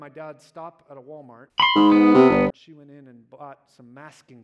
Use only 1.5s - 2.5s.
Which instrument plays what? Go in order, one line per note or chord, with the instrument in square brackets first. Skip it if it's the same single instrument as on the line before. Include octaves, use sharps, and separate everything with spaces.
[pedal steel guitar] B5 C6
[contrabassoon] G#2
[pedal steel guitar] B3
[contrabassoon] C3
G1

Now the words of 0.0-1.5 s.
my dad stop at a Walmart.